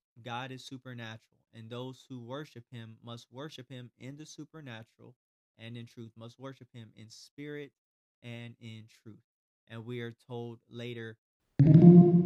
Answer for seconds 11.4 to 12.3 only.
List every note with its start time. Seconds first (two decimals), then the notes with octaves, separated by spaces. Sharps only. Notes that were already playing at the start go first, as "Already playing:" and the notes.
11.60 C#3
11.67 D#3
11.74 E3
11.82 F3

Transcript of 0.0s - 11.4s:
God is supernatural, and those who worship Him must worship Him in the supernatural and in truth, must worship Him in spirit and in truth. And we are told later